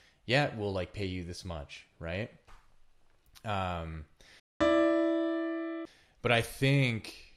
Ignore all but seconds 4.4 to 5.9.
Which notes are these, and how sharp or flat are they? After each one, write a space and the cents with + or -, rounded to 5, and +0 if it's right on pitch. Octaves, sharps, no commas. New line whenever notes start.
E4 +0 D5 +0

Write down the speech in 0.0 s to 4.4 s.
yeah, we'll like pay you this much, right? Um,